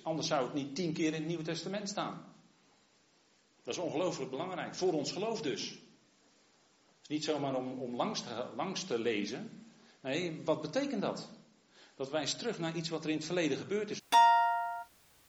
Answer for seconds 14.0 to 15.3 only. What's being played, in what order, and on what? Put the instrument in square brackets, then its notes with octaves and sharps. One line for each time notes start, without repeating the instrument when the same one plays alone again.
[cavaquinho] F5 A#5